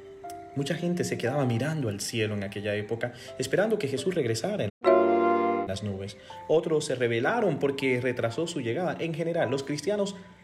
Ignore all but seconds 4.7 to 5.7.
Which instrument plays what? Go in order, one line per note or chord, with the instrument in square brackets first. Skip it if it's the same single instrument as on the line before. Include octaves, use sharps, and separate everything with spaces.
[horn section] G2 A#3 F4 [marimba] F#4 C#5 E5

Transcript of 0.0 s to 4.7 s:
Mucha gente se quedaba mirando al cielo en aquella época, esperando que Jesús regresara en